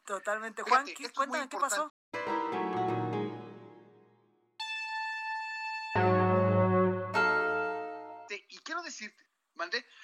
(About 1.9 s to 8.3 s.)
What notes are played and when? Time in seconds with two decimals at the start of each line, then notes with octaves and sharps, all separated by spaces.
2.13 E4 B4 C5 D5
2.27 D#4 E4 G4 A#4
2.52 F#3 A3 C#4
2.73 A#2 F#4
2.88 A#2 D#3
3.13 G#3
4.60 A5
5.95 G#2 F#3
7.14 D#4 A4 F5